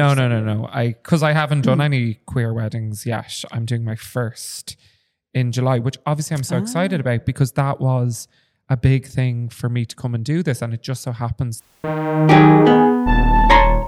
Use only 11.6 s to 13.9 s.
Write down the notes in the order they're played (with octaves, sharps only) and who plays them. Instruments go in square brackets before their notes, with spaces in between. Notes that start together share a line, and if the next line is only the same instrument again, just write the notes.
[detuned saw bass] D#3
[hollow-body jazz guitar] F#3 D#4 G4 [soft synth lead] G#4
[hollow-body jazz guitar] B3
[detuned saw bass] D#1 [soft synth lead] A5
[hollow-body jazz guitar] C#5 A#5 C6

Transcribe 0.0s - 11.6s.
no, no, no, no. I because I haven't done any queer weddings yet. I'm doing my first in July, which obviously I'm so excited about because that was a big thing for me to come and do this, and it just so happens